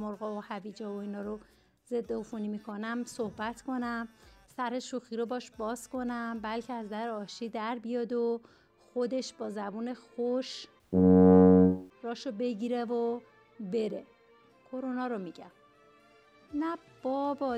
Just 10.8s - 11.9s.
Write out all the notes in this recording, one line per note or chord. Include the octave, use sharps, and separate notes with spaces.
F#2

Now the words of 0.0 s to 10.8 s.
مرغا و حویجه و اینا رو ضد عفونی می‌کنم صحبت کنم سر شوخی رو باش باز کنم بلکه از در آشی در بیاد و خودش با زبون خوش